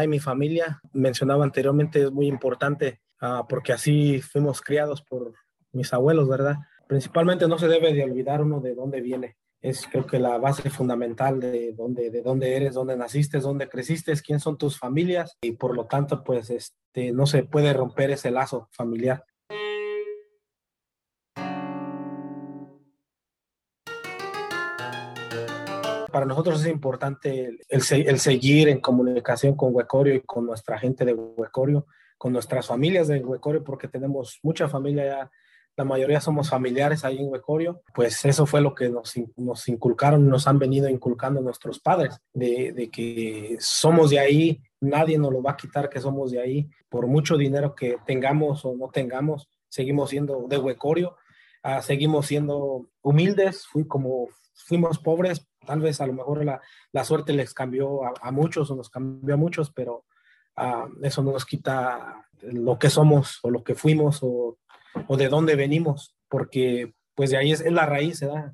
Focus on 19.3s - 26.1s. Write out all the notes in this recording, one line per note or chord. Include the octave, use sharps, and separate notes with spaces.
G#3
C#3 F#3 D4
A#4
F#4
G4
G#4
F4
B2
G#5
A#4
A#2
D4
G3
A3